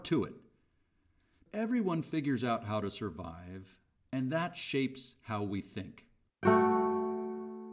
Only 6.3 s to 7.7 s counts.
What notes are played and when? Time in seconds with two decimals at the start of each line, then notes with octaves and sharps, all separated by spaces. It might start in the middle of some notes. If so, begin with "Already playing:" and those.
6.43 A3 F#4 G5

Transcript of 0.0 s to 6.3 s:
to it. Everyone figures out how to survive, and that shapes how we think,